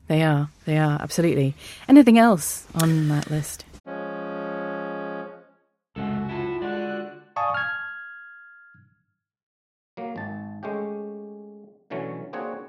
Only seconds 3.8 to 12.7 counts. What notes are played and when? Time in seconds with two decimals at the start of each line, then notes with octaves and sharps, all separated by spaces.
3.86 F3 G#3 C#4
5.96 C#2 F#2 C3 G#3 F#4 A4
6.29 E4 F4 A5
6.62 D3 G#3 F#4 D5 F#6
7.36 D5 F5 G#5 A5 C#6 D#6
7.54 F6 G#6
9.97 F#3 A#3
10.16 G#1 A5
10.63 G#3 A3 C#4 G4
11.90 B2 D3 E3 F#3 A3 C#4
12.33 A#3 C4 D4 F#4 G#4 C#5